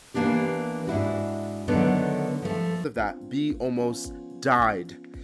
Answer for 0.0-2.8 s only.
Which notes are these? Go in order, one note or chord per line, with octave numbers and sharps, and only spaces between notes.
E3 F#3 A#3 B3 D4 G4
G#2 D4 E4 F#4
D3 D#3 F#3 A3 B3 D4
F3 A3